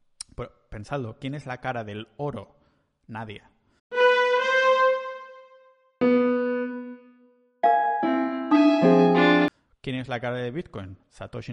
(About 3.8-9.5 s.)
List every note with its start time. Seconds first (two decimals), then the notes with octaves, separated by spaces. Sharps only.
3.97 B4
4.41 C5
6.01 B3
7.63 A#4 F5 G#5
8.03 C4 E4
8.51 D4 D#4 E5 G#5 D#6
8.81 F3 C4 G#4
9.15 D4 F4 F#4